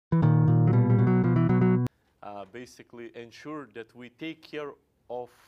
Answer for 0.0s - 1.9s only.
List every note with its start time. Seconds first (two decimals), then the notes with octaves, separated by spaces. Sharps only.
0.12 E3
0.22 A#2 D#3
0.48 A#2
0.67 F#3
0.73 B2 G3
0.90 G3
0.99 B2
1.07 F#3
1.24 B2 F3
1.36 E3
1.49 B2 F#3
1.61 F#3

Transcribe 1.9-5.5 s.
uh, basically ensure that we take care of